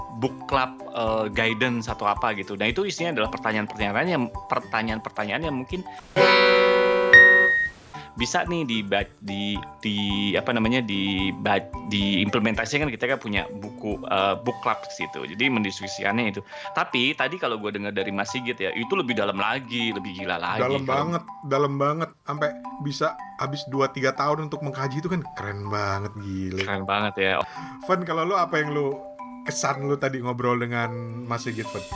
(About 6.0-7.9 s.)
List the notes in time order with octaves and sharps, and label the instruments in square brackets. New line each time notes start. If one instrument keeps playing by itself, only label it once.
[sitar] F#3 G3 B3
[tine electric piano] A#6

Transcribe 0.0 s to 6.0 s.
book club uh, guidance atau apa gitu. Nah itu isinya adalah pertanyaan-pertanyaan yang pertanyaan-pertanyaan yang mungkin